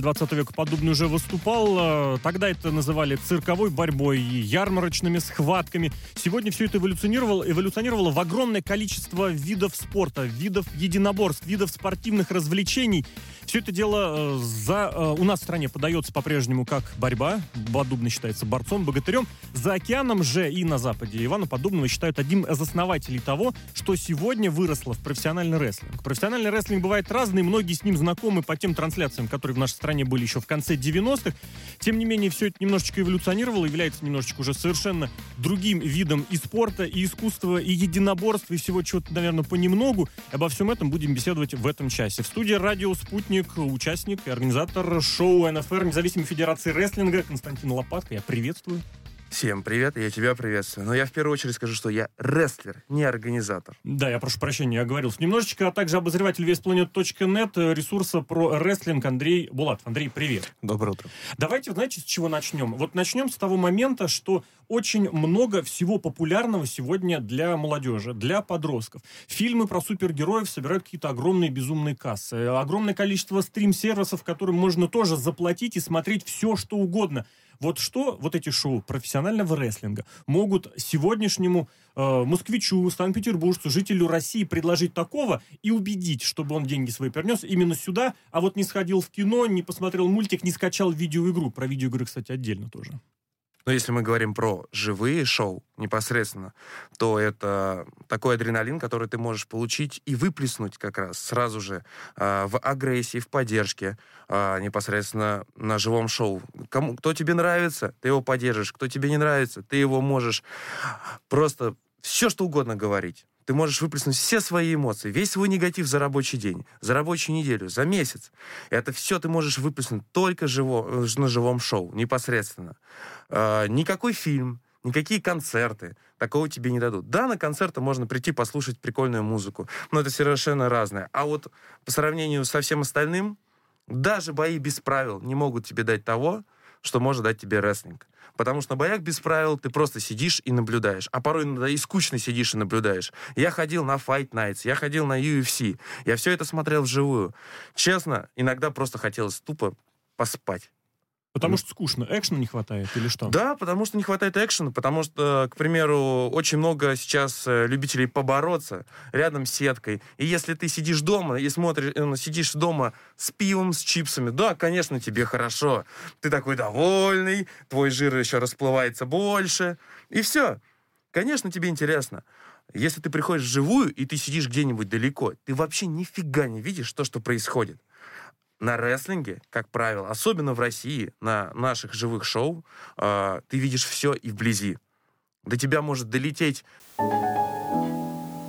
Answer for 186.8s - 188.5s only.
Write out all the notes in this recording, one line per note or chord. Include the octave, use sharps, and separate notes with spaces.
A2 G#3 D4 A5
G#5
F#5
G#5
E3 B3 D4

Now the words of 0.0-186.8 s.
20 века подобный уже выступал. Тогда это называли цирковой борьбой, ярмарочными схватками. Сегодня все это эволюционировало, эволюционировало в огромное количество видов спорта, видов единоборств, видов спортивных развлечений. Все это дело э, за, э, у нас в стране подается по-прежнему как борьба. Подобный считается борцом, богатырем. За океаном же и на Западе Ивана Подобного считают одним из основателей того, что сегодня выросло в профессиональный рестлинг. Профессиональный рестлинг бывает разный, многие с ним знакомы по тем трансляциям, которые в нашей стране были еще в конце 90-х. Тем не менее, все это немножечко эволюционировало, является немножечко уже совершенно другим видом и спорта, и искусства, и единоборства, и всего чего-то, наверное, понемногу. Обо всем этом будем беседовать в этом часе. В студии «Радио Спутник» участник и организатор шоу НФР Независимой Федерации Рестлинга Константин Лопатка. Я приветствую. Всем привет, я тебя приветствую. Но я в первую очередь скажу, что я рестлер, не организатор. Да, я прошу прощения, я оговорился немножечко, а также обозреватель весьplanet.net э, ресурса про рестлинг Андрей Булат. Андрей, привет. Доброе утро. Давайте, знаете, с чего начнем? Вот начнем с того момента, что очень много всего популярного сегодня для молодежи, для подростков. Фильмы про супергероев собирают какие-то огромные безумные кассы. Огромное количество стрим-сервисов, которым можно тоже заплатить и смотреть все, что угодно. Вот что вот эти шоу профессионального рестлинга могут сегодняшнему э, москвичу, санкт-петербуржцу, жителю России предложить такого и убедить, чтобы он деньги свои перенес именно сюда, а вот не сходил в кино, не посмотрел мультик, не скачал видеоигру. Про видеоигры, кстати, отдельно тоже. Но если мы говорим про живые шоу непосредственно, то это такой адреналин, который ты можешь получить и выплеснуть как раз сразу же э, в агрессии, в поддержке э, непосредственно на живом шоу. Кому, кто тебе нравится, ты его поддержишь. Кто тебе не нравится, ты его можешь просто все что угодно говорить. Ты можешь выплеснуть все свои эмоции, весь свой негатив за рабочий день, за рабочую неделю, за месяц. Это все ты можешь выплеснуть только живо, на живом шоу, непосредственно. Э, никакой фильм, никакие концерты такого тебе не дадут. Да, на концерты можно прийти послушать прикольную музыку, но это совершенно разное. А вот по сравнению со всем остальным, даже бои без правил не могут тебе дать того, что может дать тебе рестлинг. Потому что на боях без правил ты просто сидишь и наблюдаешь. А порой иногда и скучно сидишь и наблюдаешь. Я ходил на Fight Nights, я ходил на UFC. Я все это смотрел вживую. Честно, иногда просто хотелось тупо поспать. Потому что скучно, экшена не хватает или что? Да, потому что не хватает экшена, потому что, к примеру, очень много сейчас э, любителей побороться рядом с сеткой. И если ты сидишь дома и смотришь, э, сидишь дома с пивом, с чипсами, да, конечно, тебе хорошо. Ты такой довольный, твой жир еще расплывается больше, и все. Конечно, тебе интересно. Если ты приходишь вживую, и ты сидишь где-нибудь далеко, ты вообще нифига не видишь то, что происходит на рестлинге, как правило, особенно в России, на наших живых шоу, э, ты видишь все и вблизи. До тебя может долететь